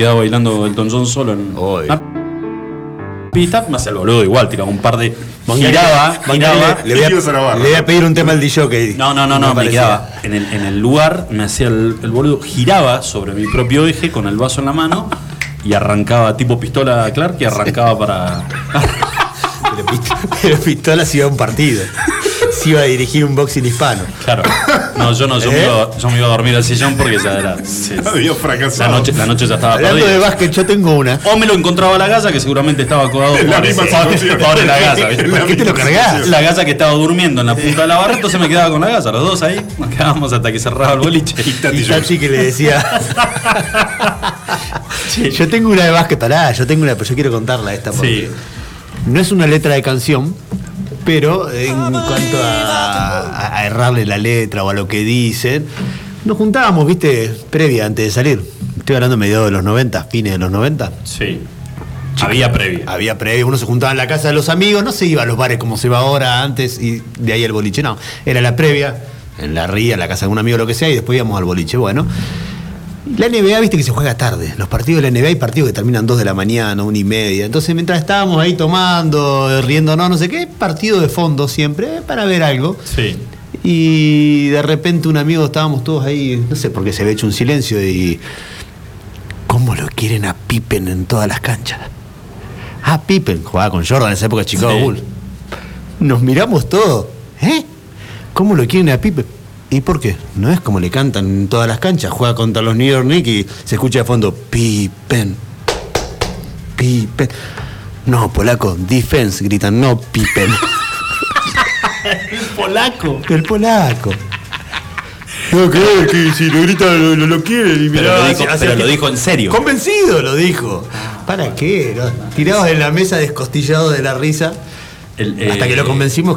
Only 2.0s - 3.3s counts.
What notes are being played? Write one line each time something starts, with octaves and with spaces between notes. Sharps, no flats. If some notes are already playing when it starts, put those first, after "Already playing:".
Already playing: F2 D3
E4
A3
D3
G2